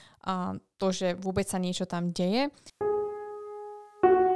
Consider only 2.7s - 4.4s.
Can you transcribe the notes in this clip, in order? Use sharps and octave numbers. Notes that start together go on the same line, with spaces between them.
G#4
F#4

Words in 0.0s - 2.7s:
a to, že vôbec sa niečo tam deje.